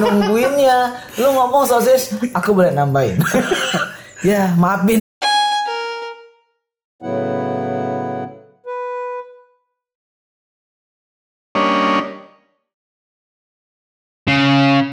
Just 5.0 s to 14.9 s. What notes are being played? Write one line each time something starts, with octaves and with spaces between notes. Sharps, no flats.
G#5
A#4
A2 C#3 F#3 B3 E4 F#5
B4
G3 A#3 C#4 D4 C#5 D#5
C#3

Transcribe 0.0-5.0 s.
nungguin ya. Lu ngomong sosis, aku boleh nambahin. ya maafin